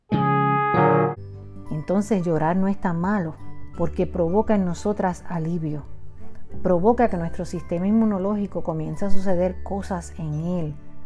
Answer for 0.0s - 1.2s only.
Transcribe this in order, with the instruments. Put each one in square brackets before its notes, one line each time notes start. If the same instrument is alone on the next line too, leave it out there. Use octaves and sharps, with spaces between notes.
[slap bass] C#3 F3 G#3 [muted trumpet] G#4
[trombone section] A#2 F#3 [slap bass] D3 D#3